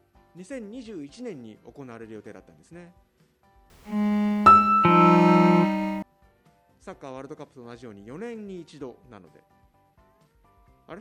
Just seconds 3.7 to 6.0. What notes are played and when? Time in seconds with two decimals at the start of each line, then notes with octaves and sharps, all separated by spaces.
3.89 G#3
4.46 E6
4.85 F3 G3 D#4